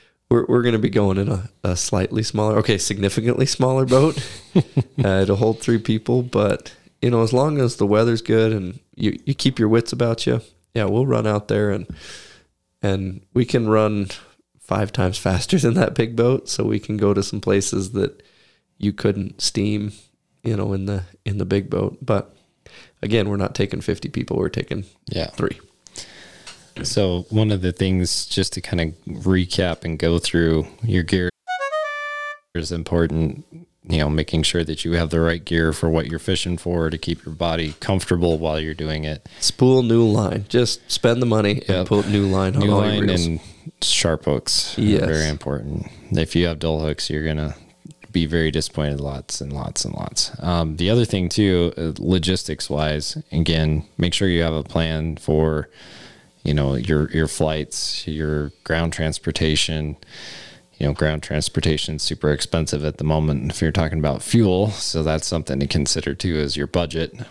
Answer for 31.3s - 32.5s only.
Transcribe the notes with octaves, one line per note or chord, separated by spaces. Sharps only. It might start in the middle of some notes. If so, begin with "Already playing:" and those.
F#5
C#5
D#5
D5